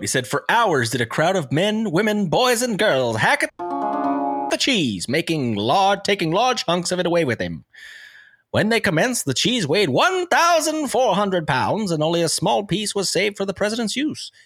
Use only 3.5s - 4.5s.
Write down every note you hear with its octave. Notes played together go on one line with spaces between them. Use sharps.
F3
C#4
G#3
D4
C#3